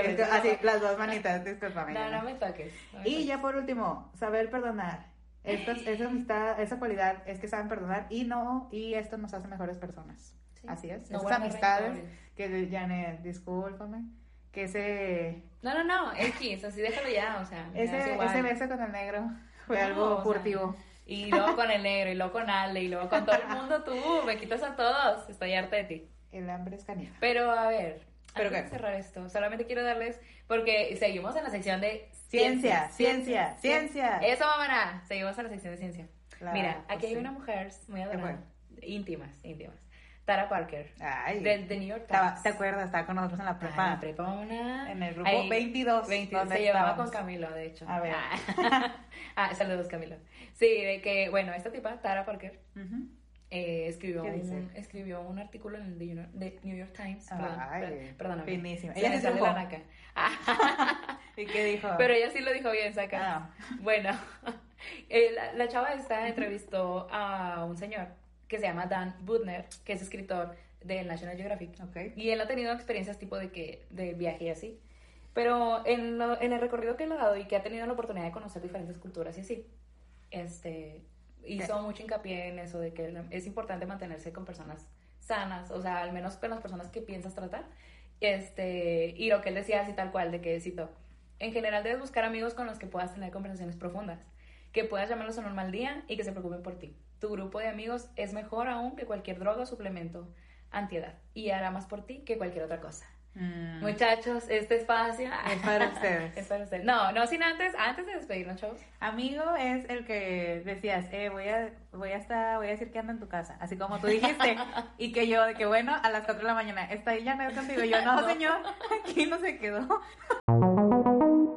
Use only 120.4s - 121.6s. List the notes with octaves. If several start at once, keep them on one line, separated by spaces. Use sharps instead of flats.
A#2
F#3
G#3
B3
B3
D#4